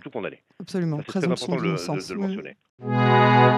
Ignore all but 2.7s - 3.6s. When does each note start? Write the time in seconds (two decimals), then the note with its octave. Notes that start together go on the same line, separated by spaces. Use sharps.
2.81 B2 G#3 B3 G#4